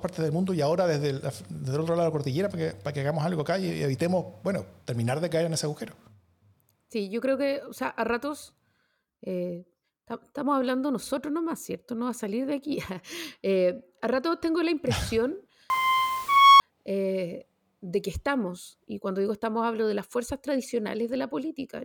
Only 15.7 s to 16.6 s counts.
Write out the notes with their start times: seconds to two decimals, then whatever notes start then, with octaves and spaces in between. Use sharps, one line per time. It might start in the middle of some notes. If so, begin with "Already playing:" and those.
Already playing: C6
16.29 C#6